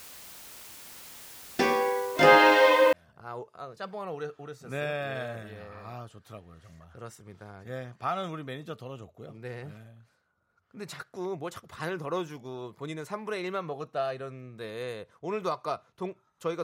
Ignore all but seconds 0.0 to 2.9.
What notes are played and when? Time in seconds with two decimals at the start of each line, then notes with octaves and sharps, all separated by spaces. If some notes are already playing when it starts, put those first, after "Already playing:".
1.59 G4 B4 C#5
2.19 D#4 G#4 C5 D5 F5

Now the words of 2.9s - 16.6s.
아, 오- 아, 짬뽕 하나 오래 오래 썼어요. 네. 예, 예. 아, 좋더라고요, 정말. 그렇습니다. 예, 반은 우리 매니저 덜어줬고요. 네. 근데 자꾸 뭐 자꾸 반을 덜어주고 본인은 3분의 1만 먹었다 이러는데 오늘도 아까 동, 저희가